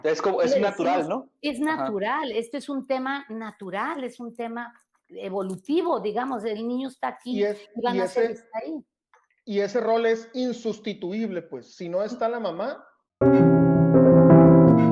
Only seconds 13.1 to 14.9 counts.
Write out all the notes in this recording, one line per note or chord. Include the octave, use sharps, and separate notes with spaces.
C3 C#4
E3
C3
E3
C3 C4
C4
E3
C#4
C3 E3 E4
E3
A#2